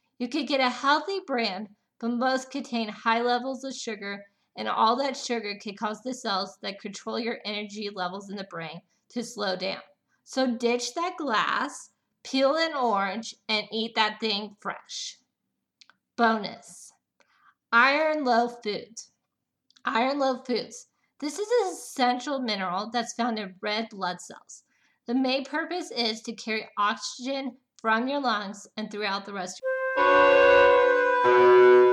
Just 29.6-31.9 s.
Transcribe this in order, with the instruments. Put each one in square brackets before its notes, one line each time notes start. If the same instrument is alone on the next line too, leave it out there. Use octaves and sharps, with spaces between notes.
[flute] C5
[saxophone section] D4 F#4 C#5 [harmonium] B4
[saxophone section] B2